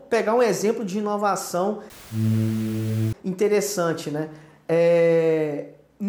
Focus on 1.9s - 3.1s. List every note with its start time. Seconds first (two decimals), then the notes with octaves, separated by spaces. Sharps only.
2.10 A2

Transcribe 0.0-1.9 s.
pegar um exemplo de inovação